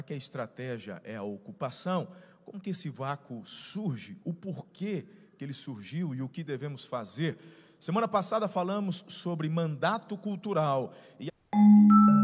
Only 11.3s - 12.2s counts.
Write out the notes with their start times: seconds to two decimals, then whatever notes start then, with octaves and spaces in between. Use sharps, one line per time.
11.53 G#3
11.77 D4
11.90 E6
12.08 D3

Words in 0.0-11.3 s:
que a estratégia é a ocupação, como que esse vácuo surge, o porquê que ele surgiu e o que devemos fazer. Semana passada falamos sobre mandato cultural e